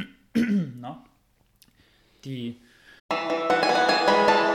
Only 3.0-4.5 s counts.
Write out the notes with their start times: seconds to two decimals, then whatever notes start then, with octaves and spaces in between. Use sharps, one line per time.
3.11 E3 E5
3.30 E3
3.50 E3 F#5
3.63 G#5
3.69 B3
3.75 F#5
3.89 E3 G#5
4.08 G#3 B5
4.28 E3 A5